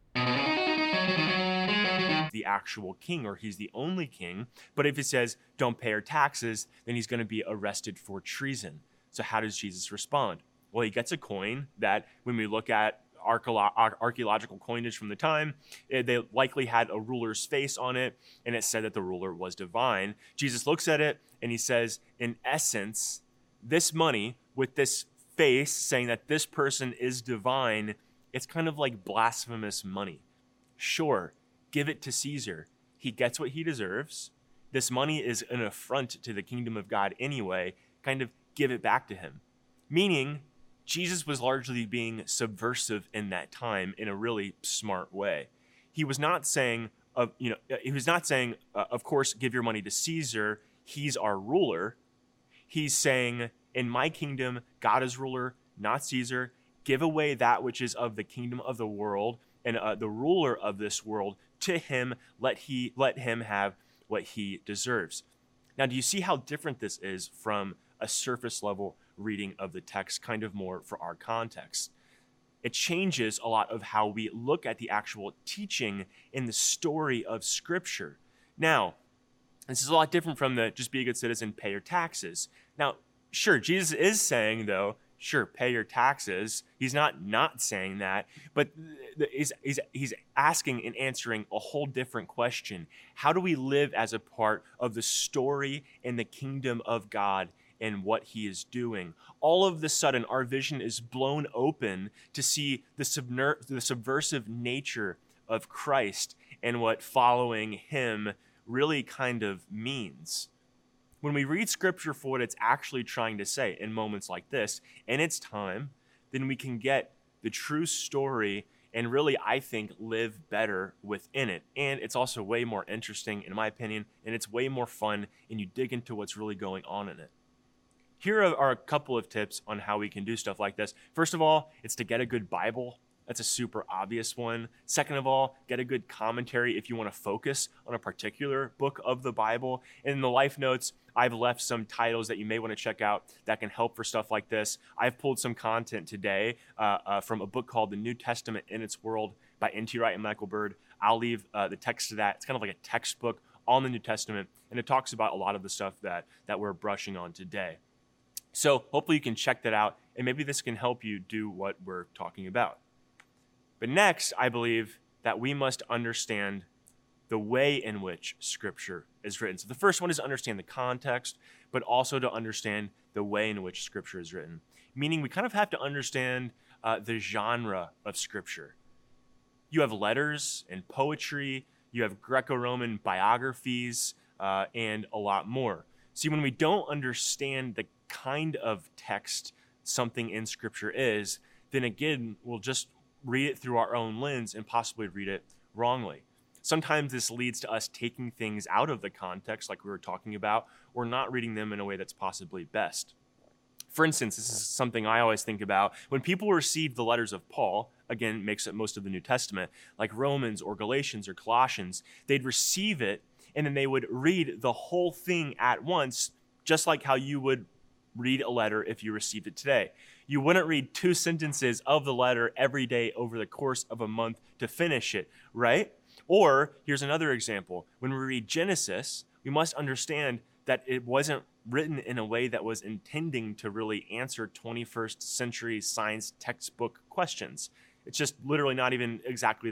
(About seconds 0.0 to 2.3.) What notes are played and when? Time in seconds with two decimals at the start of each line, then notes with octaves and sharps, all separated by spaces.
0.16 B2
0.26 B2
0.36 C#3
0.46 D#4
0.57 F#4
0.67 D#4
0.78 D#4
0.93 F#3
1.08 F#3
1.17 D#3
1.28 F#3
1.68 G#3
1.85 F#3
1.99 F#3
2.09 D#3